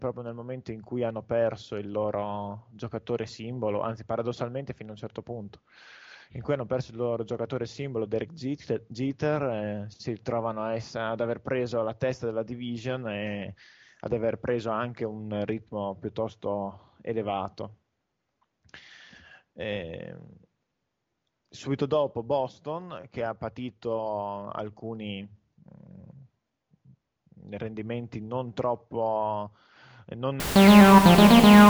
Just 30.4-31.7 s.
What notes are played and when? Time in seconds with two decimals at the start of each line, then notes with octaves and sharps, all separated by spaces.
30.56 G3
30.68 G#3
30.80 G3
31.06 F3
31.18 G#3
31.31 A#3
31.44 G#3